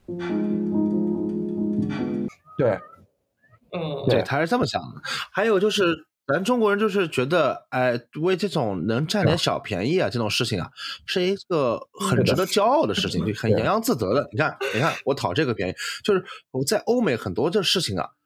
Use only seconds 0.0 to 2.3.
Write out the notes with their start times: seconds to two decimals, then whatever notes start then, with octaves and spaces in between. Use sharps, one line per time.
0.08 F3
0.29 G#3 D#4
0.50 F3
0.72 G#3 D#4
0.92 F3
1.14 G#3 D#4
1.35 F3
1.57 G#3 D#4
1.78 D3
1.99 G#3 B3 F4